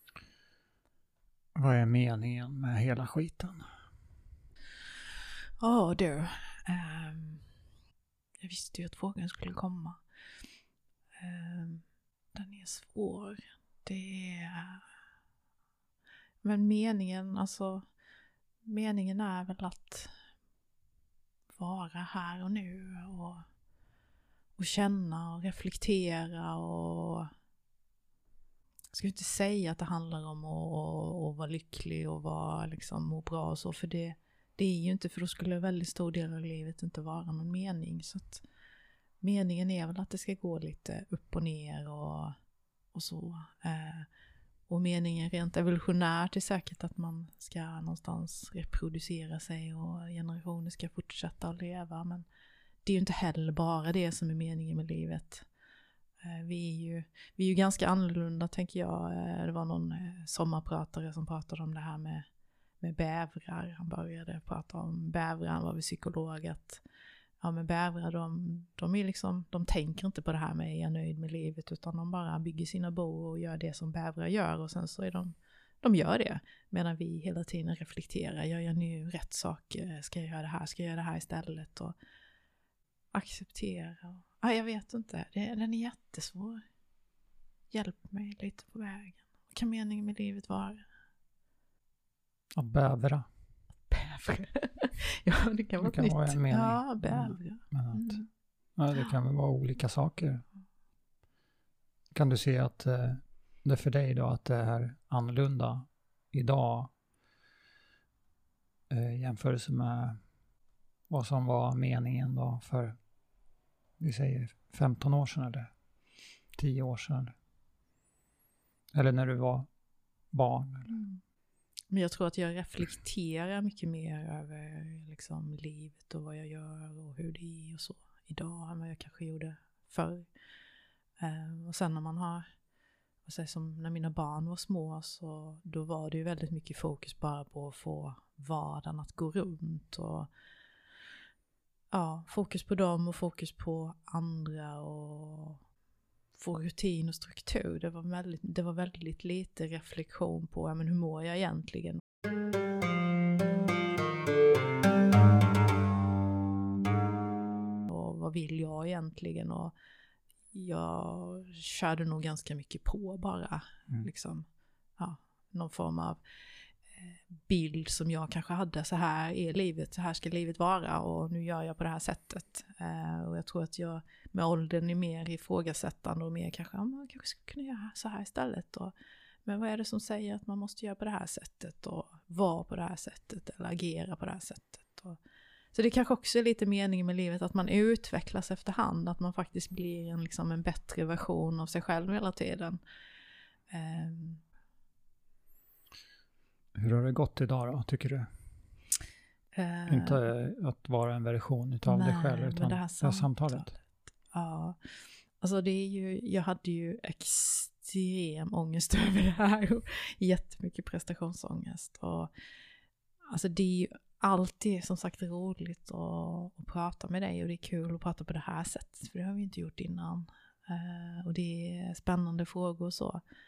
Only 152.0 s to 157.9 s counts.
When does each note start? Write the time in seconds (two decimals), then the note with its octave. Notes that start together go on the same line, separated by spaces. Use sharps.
152.24 G#3
152.53 G3
152.82 F3
153.39 G3
153.68 F3
153.98 D#3
154.27 D3
154.55 C3
154.83 G3
155.12 G#2
155.41 G2
155.55 G#2
155.68 G2
156.85 G#2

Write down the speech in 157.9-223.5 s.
och vad vill jag egentligen och jag körde nog ganska mycket på bara. Mm. Liksom, ja, någon form av bild som jag kanske hade, så här är livet, så här ska livet vara och nu gör jag på det här sättet. Eh, och jag tror att jag med åldern är mer ifrågasättande och mer kanske, ja, man kanske skulle kunna göra så här istället. Och, men vad är det som säger att man måste göra på det här sättet och vara på det här sättet eller agera på det här sättet. Och, så det kanske också är lite meningen med livet att man utvecklas efterhand, att man faktiskt blir en, liksom en bättre version av sig själv hela tiden. Um, hur har det gått idag då, tycker du? Uh, Inte att vara en version utav nej, dig själv, utan det här samtalet. samtalet. Ja, alltså det är ju, jag hade ju extrem ångest över det här och jättemycket prestationsångest. Och, alltså det är ju alltid som sagt roligt att, att prata med dig och det är kul att prata på det här sättet, för det har vi inte gjort innan. Uh, och det är spännande frågor och så.